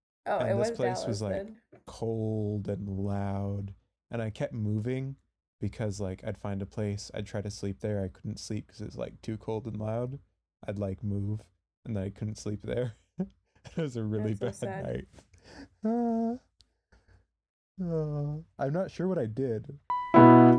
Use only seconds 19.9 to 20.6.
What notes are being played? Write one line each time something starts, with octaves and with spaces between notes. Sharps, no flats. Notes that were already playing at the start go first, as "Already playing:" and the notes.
Already playing: B5
B2 B3 E4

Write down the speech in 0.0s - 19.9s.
Oh, And it this was place Dallas was, like, then. cold and loud and i kept moving because like i'd find a place i'd try to sleep there i couldn't sleep because it was like too cold and loud. I'd like move and then i couldn't sleep there. It was a really That's bad night. Ah. Ah. i'm not sure what i did.